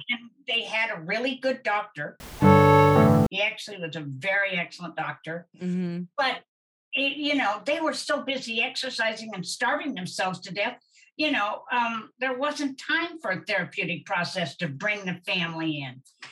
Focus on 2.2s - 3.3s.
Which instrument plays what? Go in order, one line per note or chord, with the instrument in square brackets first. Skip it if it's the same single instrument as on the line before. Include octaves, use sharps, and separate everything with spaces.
[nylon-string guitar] G2 [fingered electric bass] D3 [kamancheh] A4 C#5
[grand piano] A2 E3